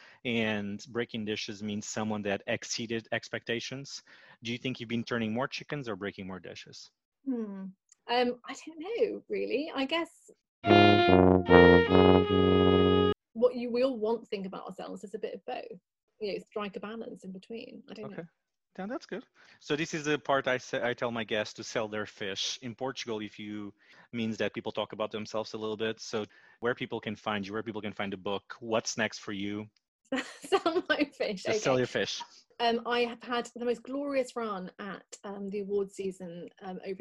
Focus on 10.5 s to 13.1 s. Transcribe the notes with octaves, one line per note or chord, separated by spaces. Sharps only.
G#2 F4
F#2
F2 A#4
F#2 G#4
F#2 G#4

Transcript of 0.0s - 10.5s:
and breaking dishes means someone that exceeded expectations. Do you think you've been turning more chickens or breaking more dishes? Hmm. Um, I don't know, really. I guess